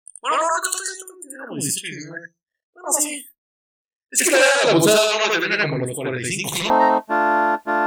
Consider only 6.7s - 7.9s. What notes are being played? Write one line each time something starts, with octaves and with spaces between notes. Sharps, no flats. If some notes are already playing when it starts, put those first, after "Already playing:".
Already playing: A3 C4 D#4
A#5
A3 D4 F4
A3 D4 F4